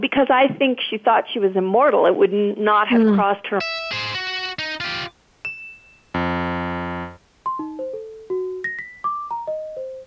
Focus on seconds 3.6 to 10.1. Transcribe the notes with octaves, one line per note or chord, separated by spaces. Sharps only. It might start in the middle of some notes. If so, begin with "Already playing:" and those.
E5
G#4 C5
F#4
D#4
F4 G4
E7
F2
C6
D#4
C5
A4
F#4
A#6
B6
D6
A#5
D#5
C5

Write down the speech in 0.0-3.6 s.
because I think she thought she was immortal. It would not have mm. crossed her